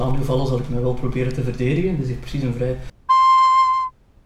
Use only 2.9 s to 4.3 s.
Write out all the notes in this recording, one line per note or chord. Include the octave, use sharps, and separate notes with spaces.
C6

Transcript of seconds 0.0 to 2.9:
aangevallen zal ik mij wel proberen te verdedigen. Dus ik heb precies een vrij